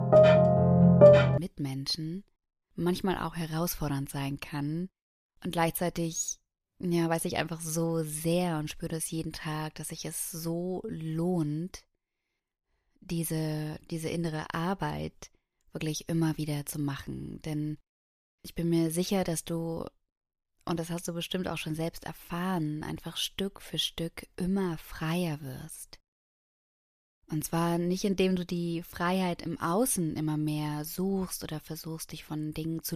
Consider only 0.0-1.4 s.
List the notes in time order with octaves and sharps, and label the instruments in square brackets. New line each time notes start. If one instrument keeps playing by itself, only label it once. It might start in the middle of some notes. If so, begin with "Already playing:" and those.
Already playing: [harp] C3 F3 G#3
[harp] F2 [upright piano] D#5
[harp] C3 F3 G#3
F2
C3 F3 G#3
[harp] E2 [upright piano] D5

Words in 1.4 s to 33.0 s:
Mitmenschen manchmal auch herausfordernd sein kann und gleichzeitig ja, weiß ich einfach so sehr und spüre das jeden Tag, dass sich es so lohnt, diese, diese innere Arbeit wirklich immer wieder zu machen. Denn ich bin mir sicher, dass du, und das hast du bestimmt auch schon selbst erfahren, einfach Stück für Stück immer freier wirst. Und zwar nicht indem du die Freiheit im Außen immer mehr suchst oder versuchst, dich von Dingen zu